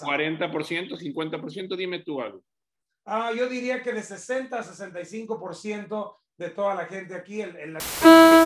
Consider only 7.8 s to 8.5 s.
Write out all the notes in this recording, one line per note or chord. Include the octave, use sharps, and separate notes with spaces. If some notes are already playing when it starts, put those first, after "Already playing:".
E4